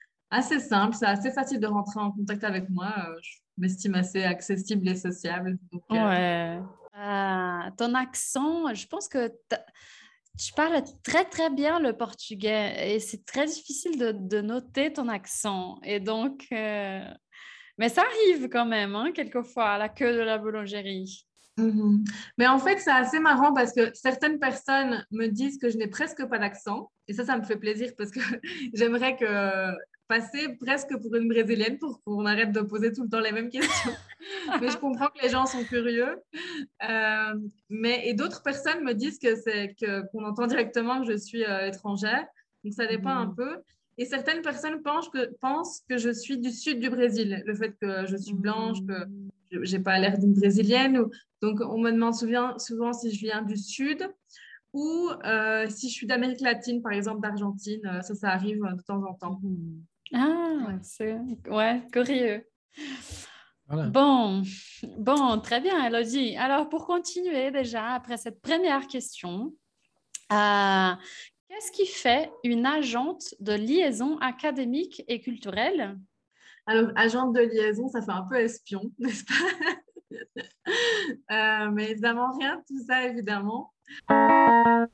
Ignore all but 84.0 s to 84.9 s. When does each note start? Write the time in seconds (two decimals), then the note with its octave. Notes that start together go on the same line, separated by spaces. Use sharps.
84.10 A3 C#4 A#5
84.29 C#4 E4
84.47 A#3
84.65 A#3